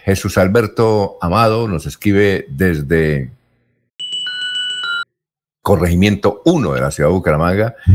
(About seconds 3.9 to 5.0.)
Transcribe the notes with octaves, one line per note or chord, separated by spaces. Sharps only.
F#7
F#7
F#6
F#7
F#7
F#7
F6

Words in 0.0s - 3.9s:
Jesús Alberto Amado nos escribe desde